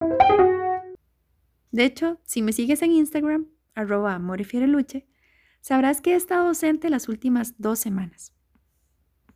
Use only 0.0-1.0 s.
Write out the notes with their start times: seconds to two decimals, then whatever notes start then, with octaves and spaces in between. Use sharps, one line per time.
0.01 E4
0.11 C5
0.20 G5
0.29 G#4
0.39 F#4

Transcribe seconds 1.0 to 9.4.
De hecho, si me sigues en Instagram, arroba sabrás que he estado ausente las últimas dos semanas.